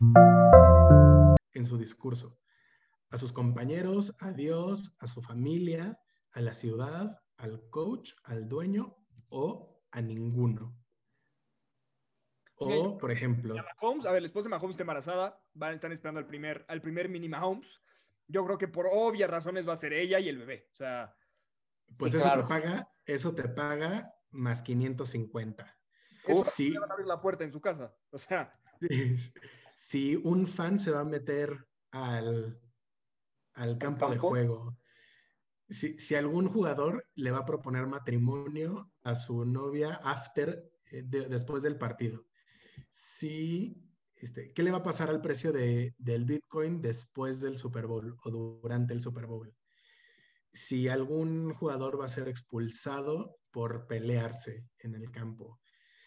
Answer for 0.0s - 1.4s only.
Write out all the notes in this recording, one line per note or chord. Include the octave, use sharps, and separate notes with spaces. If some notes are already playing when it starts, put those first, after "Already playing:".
Already playing: A#2
F3 D5 F5
E2 C5 E5
D3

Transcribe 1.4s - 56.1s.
en su discurso. A sus compañeros, a Dios, a su familia, a la ciudad, al coach, al dueño o a ninguno. O, por ejemplo. Mahomes, a ver, la esposa de Mahomes está embarazada, van a estar esperando al primer, al primer mini Mahomes. Yo creo que por obvias razones va a ser ella y el bebé. O sea. Pues eso te paga, eso te paga más 550. Eso sí. van a abrir la puerta en su casa. O sea. si un fan se va a meter al, campo, de juego, si, algún jugador le va a proponer matrimonio a su novia after, eh, después del partido, si, este, ¿qué le va a pasar al precio del Bitcoin después del Super Bowl o durante el Super Bowl? si algún jugador va a ser expulsado por pelearse en el campo,